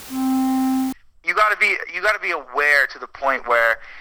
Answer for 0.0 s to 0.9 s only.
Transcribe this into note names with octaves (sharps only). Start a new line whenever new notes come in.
C4